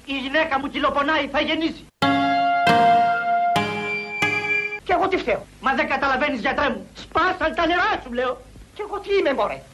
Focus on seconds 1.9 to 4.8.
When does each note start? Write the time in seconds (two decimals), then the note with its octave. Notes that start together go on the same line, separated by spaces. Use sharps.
2.02 C#4 F5
2.67 A#3 C5
3.56 G#3 D7
4.22 G#4